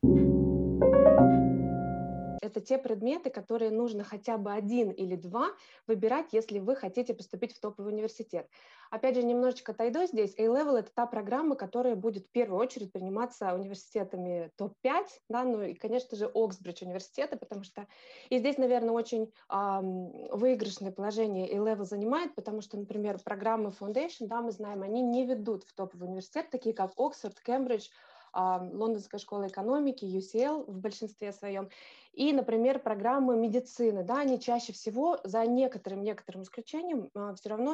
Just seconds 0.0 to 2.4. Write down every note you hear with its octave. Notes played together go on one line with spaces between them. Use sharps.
C#2 C3 F#3
C5
C#5
D#5
C2 C3 F#3 F5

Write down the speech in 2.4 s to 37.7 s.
Это те предметы, которые нужно хотя бы один или два выбирать, если вы хотите поступить в топовый университет. Опять же, немножечко отойду здесь. A-Level— это та программа, которая будет в первую очередь приниматься университетами топ-5, да, ну и, конечно же, Оксбридж университеты, потому что и здесь, наверное, очень эм, выигрышное положение A-Level занимает, потому что, например, программы Foundation, да, мы знаем, они не ведут в топовый университет, такие как Оксфорд, Кембридж, Лондонская школа экономики, UCL в большинстве своем, и, например, программы медицины, да, они чаще всего, за некоторым, некоторым исключением, а, все равно